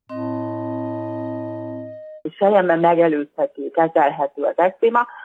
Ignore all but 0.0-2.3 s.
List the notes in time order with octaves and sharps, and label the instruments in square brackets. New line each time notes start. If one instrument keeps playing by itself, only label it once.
[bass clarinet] A2 [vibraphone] C4 [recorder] D#5